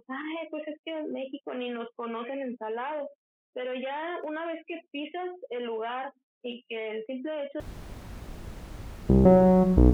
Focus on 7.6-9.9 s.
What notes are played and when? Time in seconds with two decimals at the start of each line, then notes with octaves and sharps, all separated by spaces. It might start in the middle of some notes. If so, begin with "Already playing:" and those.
9.09 C2
9.25 F#3
9.77 B1